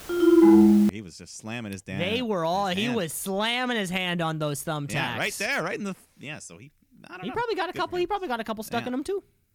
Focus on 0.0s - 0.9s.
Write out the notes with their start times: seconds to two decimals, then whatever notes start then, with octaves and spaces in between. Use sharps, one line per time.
0.09 F4
0.20 E4
0.31 E4
0.42 G#3
0.53 G#3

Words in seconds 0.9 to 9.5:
He was just slamming his damn. they were all. He hand. was slamming his hand on those thumbtacks. Yeah, right there, right in the. Yeah, so he. I don't He know. probably got a Good couple. He probably got a couple stuck Yeah. in him too.